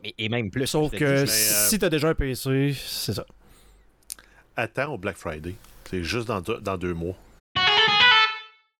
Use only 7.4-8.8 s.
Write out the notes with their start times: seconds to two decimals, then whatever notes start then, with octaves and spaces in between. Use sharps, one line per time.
7.56 F#4
7.67 G#4
7.77 A4
7.88 G#4
8.00 B4
8.11 A4